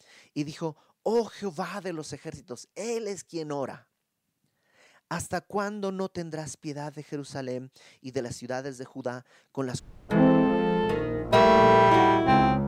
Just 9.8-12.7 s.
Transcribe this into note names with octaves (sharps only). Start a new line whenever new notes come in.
E3 G#3 C4 A4
F3
A#1 D#3
G3 A3 A#3 E4 E5
D#4 E4 F#4
C#2 C4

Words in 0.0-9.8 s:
y dijo, oh Jehová de los ejércitos, Él es quien ora. ¿Hasta cuándo no tendrás piedad de Jerusalén y de las ciudades de Judá con las